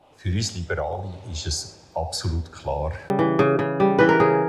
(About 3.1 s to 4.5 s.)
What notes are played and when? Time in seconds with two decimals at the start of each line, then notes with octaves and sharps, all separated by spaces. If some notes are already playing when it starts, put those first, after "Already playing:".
Already playing: C#3 G3
3.19 E3
3.39 C#3
3.59 C#3
3.80 G3
3.99 E3 B4
4.09 A#4
4.20 C#3 G#4